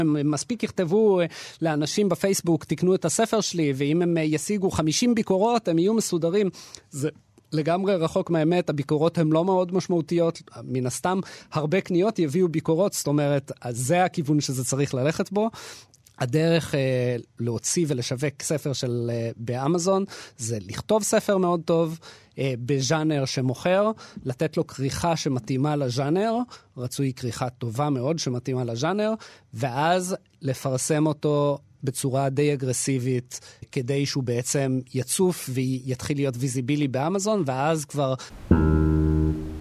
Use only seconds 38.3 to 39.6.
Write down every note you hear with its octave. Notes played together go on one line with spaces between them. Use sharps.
D#2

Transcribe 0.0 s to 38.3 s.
הם מספיק יכתבו אה, לאנשים בפייסבוק, תקנו את הספר שלי, ואם הם ישיגו 50 ביקורות, הם יהיו מסודרים. זה... לגמרי רחוק מהאמת, הביקורות הן לא מאוד משמעותיות, מן הסתם הרבה קניות יביאו ביקורות, זאת אומרת, זה הכיוון שזה צריך ללכת בו. הדרך אה, להוציא ולשווק ספר של אה, באמזון זה לכתוב ספר מאוד טוב אה, בז'אנר שמוכר, לתת לו כריכה שמתאימה לז'אנר, רצוי כריכה טובה מאוד שמתאימה לז'אנר, ואז לפרסם אותו בצורה די אגרסיבית, כדי שהוא בעצם יצוף ויתחיל להיות ויזיבילי באמזון, ואז כבר